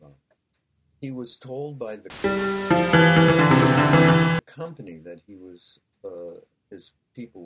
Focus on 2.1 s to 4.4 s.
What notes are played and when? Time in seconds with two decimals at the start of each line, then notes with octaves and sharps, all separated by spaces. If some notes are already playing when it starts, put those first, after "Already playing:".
2.24 G3
2.70 F3
2.93 E3
3.16 E3
3.28 E3
3.39 D3
3.51 C3
3.63 C3
3.77 D3
3.93 E3
4.08 E3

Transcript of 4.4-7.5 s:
company that he was uh, his people